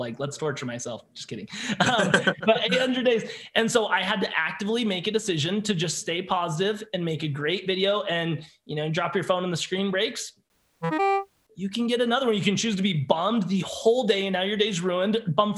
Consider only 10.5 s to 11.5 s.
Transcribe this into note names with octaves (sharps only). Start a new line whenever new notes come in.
E3
D#4
G4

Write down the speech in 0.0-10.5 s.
Like let's torture myself. Just kidding. Um, but 800 days. And so i had to actively make a decision to just stay positive and make a great video and you know drop your phone and the screen breaks